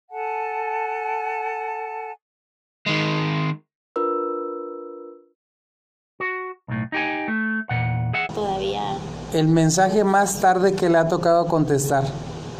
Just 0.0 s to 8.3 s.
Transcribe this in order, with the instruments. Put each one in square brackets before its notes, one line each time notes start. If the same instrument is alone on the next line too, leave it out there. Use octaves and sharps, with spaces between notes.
[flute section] A4 F#5 G#5 A5
[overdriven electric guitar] D#3 G#3
[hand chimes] D4 F4 A#4 B4 E6
[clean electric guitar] F#4
B1 A2
D#4 G4 G#5
A3
E2 A#2 F#5
G#4 E5 F#5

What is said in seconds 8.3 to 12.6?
Todavía. El mensaje más tarde que le ha tocado contestar.